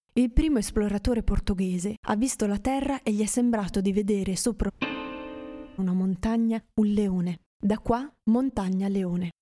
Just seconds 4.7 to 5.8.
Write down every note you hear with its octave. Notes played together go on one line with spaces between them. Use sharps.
C4 D4 D#4 A4 B4 C5